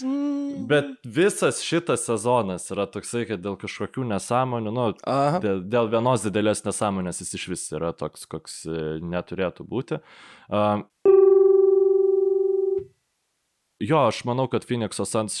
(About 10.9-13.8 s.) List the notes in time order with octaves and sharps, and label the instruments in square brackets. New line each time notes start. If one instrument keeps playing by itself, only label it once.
[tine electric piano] F#4 G4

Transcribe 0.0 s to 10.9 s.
Mm. Bet visas šitas sezonas yra toksai, kad dėl kažkokių nesąmonių, nu, dėl, dėl vienos didelės nesąmonės jis iš vis yra toks, koks e, neturėtų būti. Um,